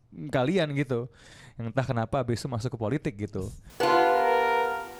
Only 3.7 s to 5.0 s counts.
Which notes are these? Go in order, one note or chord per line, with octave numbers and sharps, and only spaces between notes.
B3 F4 G4 B4 A5
A#4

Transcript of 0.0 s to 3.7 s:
kalian gitu. Yang entah kenapa abis itu masuk ke politik gitu.